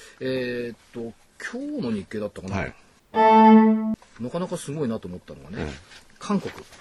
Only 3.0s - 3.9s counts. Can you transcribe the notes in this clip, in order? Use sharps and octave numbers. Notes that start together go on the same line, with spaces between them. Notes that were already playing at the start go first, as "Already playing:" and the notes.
A3 A4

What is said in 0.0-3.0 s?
えーっと、今日の日経だったかな。はい